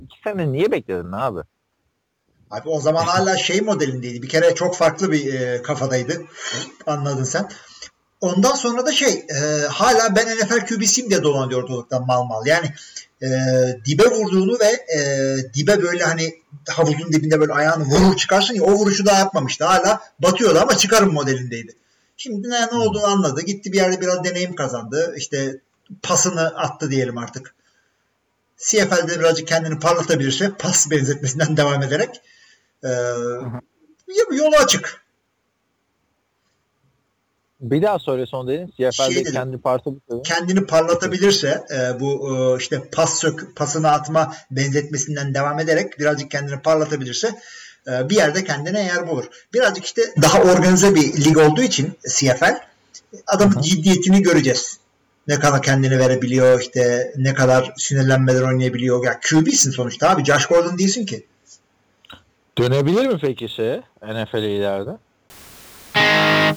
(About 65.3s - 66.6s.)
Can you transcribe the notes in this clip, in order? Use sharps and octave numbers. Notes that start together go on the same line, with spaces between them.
D#3 G#3